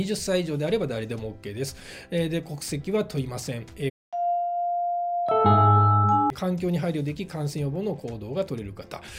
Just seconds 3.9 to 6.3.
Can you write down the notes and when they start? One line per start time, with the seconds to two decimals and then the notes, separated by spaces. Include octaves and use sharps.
4.13 F5
5.28 A4 E5 E6
5.45 G#2 G#4
6.09 D4 G#5